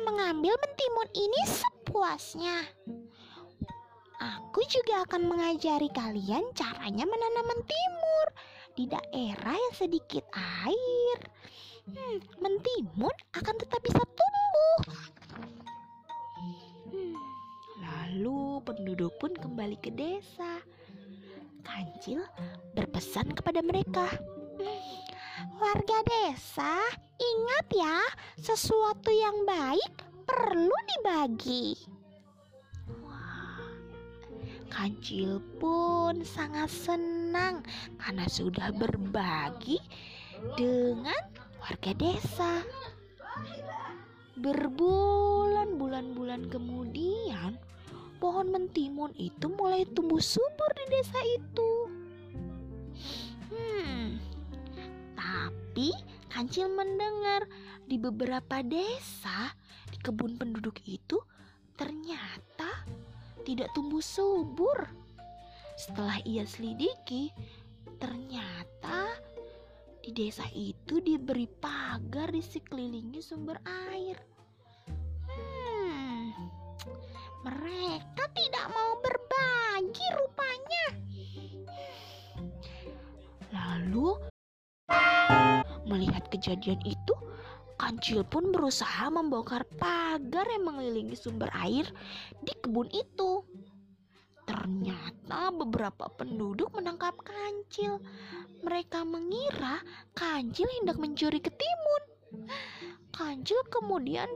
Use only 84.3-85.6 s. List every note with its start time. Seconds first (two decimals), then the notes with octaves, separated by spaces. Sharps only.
84.91 D#3 D#4 F5 C6 C#6 D#6
85.29 C3 G#4 D#5 G#5 A5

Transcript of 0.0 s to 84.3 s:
mengambil mentimun ini sepuasnya. Aku juga akan mengajari kalian caranya menanam mentimun di daerah yang sedikit air. Hmm, mentimun akan tetap bisa tumbuh. Hmm, lalu penduduk pun kembali ke desa. Kancil berpesan kepada mereka. Warga desa, ingat ya, sesuatu yang baik perlu dibagi. Kancil pun sangat senang karena sudah berbagi dengan warga desa. Berbulan-bulan-bulan kemudian, pohon mentimun itu mulai tumbuh subur di desa itu. Hmm, tapi Kancil mendengar di beberapa desa di kebun penduduk itu ternyata tidak tumbuh subur. Setelah ia selidiki, ternyata di desa itu diberi pagar di sekelilingi sumber air. Mereka tidak mau berbagi rupanya. Lalu